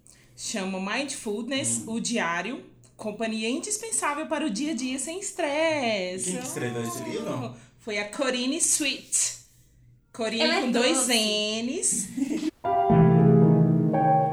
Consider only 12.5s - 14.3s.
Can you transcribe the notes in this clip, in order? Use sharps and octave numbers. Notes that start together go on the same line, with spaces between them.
G4 F5 B5
C3 E3 A3
G#4
D#3
C#5 G5